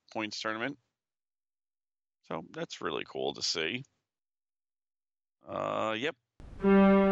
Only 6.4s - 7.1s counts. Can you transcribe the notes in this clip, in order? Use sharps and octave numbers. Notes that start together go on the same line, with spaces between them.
G3